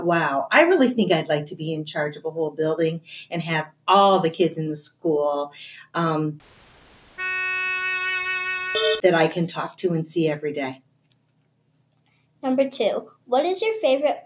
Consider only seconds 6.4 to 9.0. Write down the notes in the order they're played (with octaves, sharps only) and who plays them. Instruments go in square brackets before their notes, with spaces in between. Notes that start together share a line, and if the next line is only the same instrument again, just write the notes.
[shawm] F#4
[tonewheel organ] A4 D#5